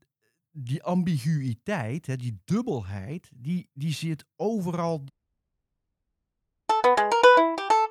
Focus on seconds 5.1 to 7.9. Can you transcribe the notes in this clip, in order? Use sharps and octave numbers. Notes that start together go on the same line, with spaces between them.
A4
B3
G#3
A#4
B4
E4
G4
A4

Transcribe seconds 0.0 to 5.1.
die ambiguïteit, hè, die dubbelheid, die, die zit overal.